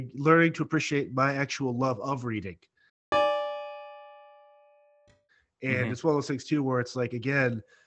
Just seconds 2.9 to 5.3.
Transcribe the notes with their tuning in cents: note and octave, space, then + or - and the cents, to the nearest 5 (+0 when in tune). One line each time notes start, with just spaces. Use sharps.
D5 -5 G#5 +0